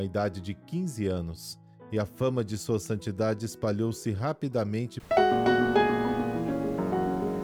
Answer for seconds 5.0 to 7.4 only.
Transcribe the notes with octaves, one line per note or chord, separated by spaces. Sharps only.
E5
G#3 F#4 F#5
A#2
B3 F#4 F#5
A#2
G#3 G#4 G#5
A#2
B3
A#2
E3
C#4
G#3
F#2
E3 F#4 F#5
C#4
G#3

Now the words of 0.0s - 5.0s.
a idade de 15 anos, e a fama de sua santidade espalhou-se rapidamente